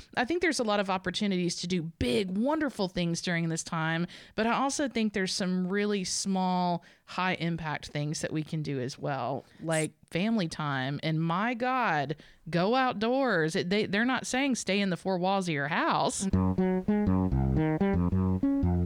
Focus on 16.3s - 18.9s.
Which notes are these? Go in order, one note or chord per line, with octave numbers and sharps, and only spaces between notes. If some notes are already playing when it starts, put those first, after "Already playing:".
F#2
F#3
G#3
F#2
C2
D#3
G3
F2
F#2
C#4
F2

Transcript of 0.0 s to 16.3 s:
I think there's a lot of opportunities to do big, wonderful things during this time. But I also think there's some really small, high impact things that we can do as well, like family time. And my God, go outdoors. It, they, they're not saying stay in the four walls of your house.